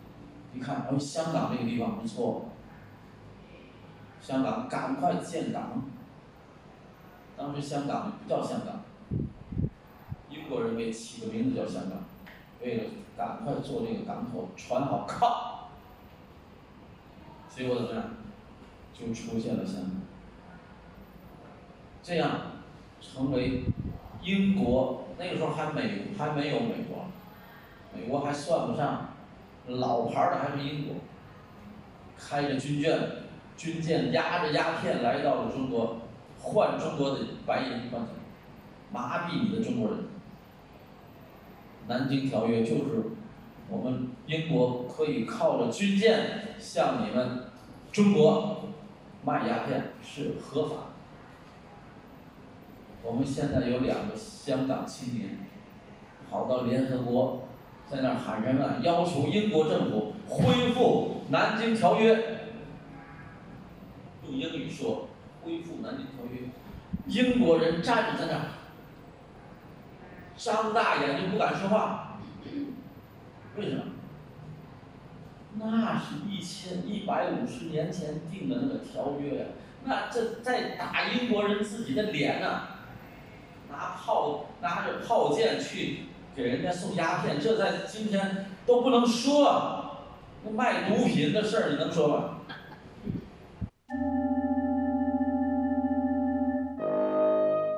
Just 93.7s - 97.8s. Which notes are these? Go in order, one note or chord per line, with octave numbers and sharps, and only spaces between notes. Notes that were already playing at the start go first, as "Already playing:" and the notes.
E2 C4 C#4 D5
G#1 D#5